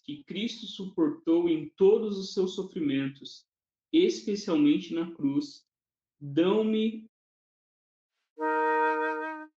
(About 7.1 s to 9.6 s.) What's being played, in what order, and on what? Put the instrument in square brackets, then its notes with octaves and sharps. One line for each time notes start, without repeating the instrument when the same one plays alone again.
[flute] D#4 [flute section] A#4